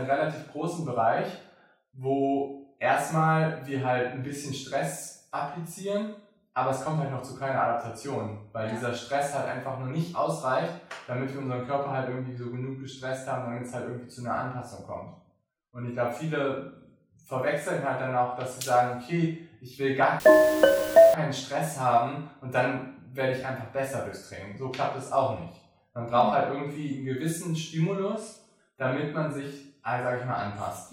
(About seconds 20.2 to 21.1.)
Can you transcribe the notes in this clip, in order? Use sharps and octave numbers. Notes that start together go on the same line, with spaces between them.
D#4 F#4 C#5 D#5
C#5
E5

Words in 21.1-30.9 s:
keinen Stress haben und dann werde ich einfach besser durchs Training. So klappt es auch nicht. Man braucht halt irgendwie einen gewissen Stimulus, damit man sich, äh, sag ich mal, anpasst.